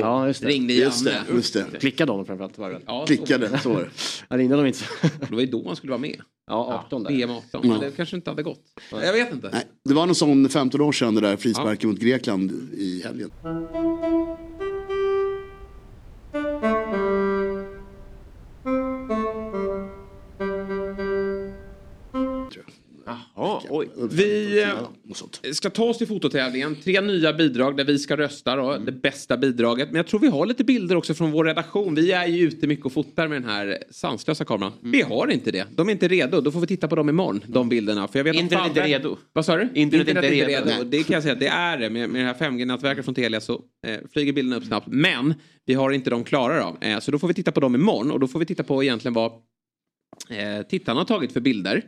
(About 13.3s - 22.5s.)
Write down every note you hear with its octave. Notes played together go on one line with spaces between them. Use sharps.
E3
E4
E4
G4
G4
D4
A3
G3
C4
A3
G3
G3
G3
G3
C4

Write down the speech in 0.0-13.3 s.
Ja, just det. Ringde Just det, just det. Klickade honom framförallt var det väl? Ja, Klickade, så var det. Jag ringde honom inte. Det var ju då han skulle vara med. Ja, 18 där. VM 18. Men det kanske inte hade gått. Jag vet inte. Nej, det var någon sån 15 år sedan det där frisparken mot Grekland i helgen